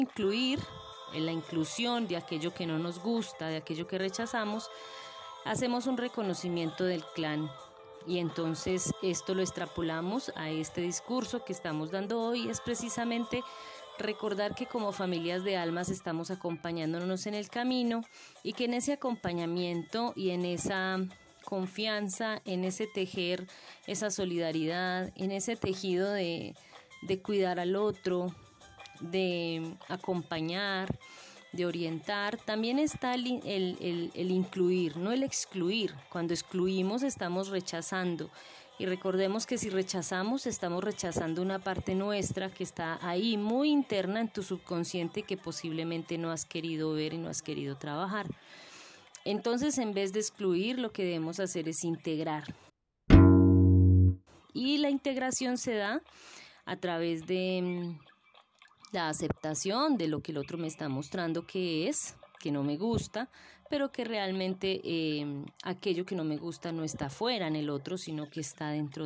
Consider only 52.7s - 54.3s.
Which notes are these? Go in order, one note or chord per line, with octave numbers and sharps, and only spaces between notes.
F#2 E4